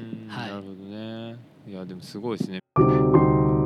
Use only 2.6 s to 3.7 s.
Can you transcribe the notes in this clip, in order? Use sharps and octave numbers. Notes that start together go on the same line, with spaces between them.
D2 C3 G3 C4 D#4 D6
D2 C3 G3 C4 D#4 C6